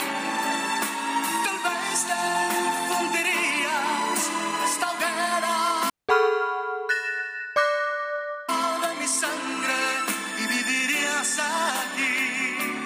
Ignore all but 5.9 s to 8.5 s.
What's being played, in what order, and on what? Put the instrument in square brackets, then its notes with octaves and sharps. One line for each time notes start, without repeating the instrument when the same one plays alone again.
[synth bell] G#4 A4 F#5 B5 C#6 F6
F#6 A6 A#6 E7
D5 D6 F#6 A#6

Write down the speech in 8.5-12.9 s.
de mi sangre y vivirías aquí,